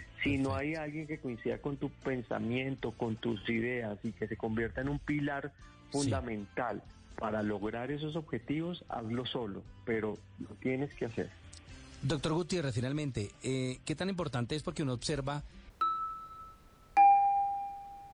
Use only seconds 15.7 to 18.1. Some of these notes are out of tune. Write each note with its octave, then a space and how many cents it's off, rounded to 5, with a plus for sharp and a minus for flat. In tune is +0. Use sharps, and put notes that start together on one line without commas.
E6 -15
G5 +35